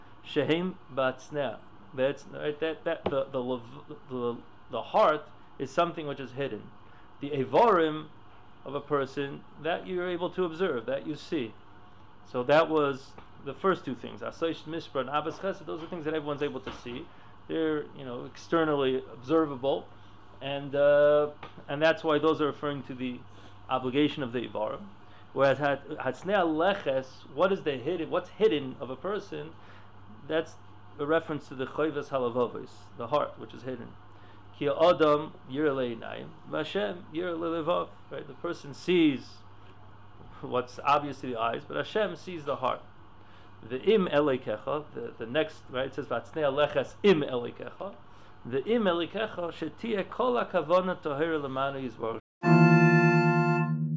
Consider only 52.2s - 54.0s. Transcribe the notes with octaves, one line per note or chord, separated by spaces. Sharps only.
D#2 E3 F4 A5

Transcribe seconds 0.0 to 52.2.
Shehem ba'atzneh. That's right. That that the the the the heart is something which is hidden. The evorim of a person that you're able to observe, that you see. So that was the first two things. Asaish Mispra and Abbas Chesed, those are things that everyone's able to see. They're, you know, externally observable. And uh, and that's why those are referring to the obligation of the Ivarim. Whereas Hatsnei Leches, what is the hidden, what's hidden of a person, that's a reference to the Choivas Halavavis, the heart, which is hidden. Ki Adam Yiraleinayim, Vashem Yiralevav. Right, the person sees what's obvious to the eyes, but Hashem sees the heart. The im elikecha, the, the next, right, it says, Vatsnei aleches im elikecha. The im elikecha, shetia kol kavana tohir lemanu yizbar